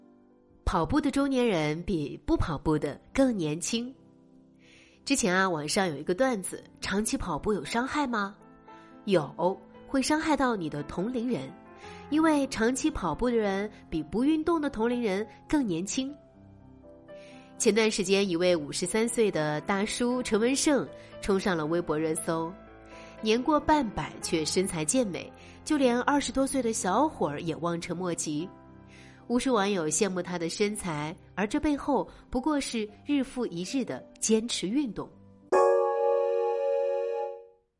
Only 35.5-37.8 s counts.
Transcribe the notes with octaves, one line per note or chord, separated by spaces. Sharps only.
F#4 A#4 C#5 D5 G#5